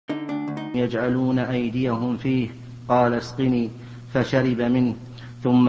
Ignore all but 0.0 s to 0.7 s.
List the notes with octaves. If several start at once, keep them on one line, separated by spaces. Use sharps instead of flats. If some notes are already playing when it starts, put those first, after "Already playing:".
D3 D#4
D2 D4
D2
D#4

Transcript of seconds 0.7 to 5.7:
يجعلون أيديهم فيه. قال اسقني. فشرب منه. ثم